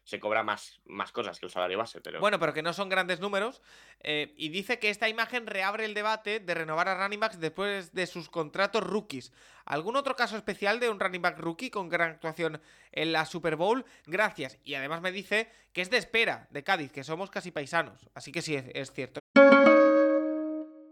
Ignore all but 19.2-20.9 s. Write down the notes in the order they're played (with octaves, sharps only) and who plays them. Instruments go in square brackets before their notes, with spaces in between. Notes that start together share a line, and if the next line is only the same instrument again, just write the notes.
[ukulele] C#4 [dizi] C#5
[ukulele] C#4
D#4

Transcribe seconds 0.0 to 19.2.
se cobra más, más cosas que el salario base. Pero... Bueno, pero que no son grandes números. Eh, y dice que esta imagen reabre el debate de renovar a running backs después de sus contratos rookies. ¿Algún otro caso especial de un running back rookie con gran actuación en la Super Bowl? Gracias. Y además me dice que es de espera de Cádiz, que somos casi paisanos. Así que sí, es, cierto.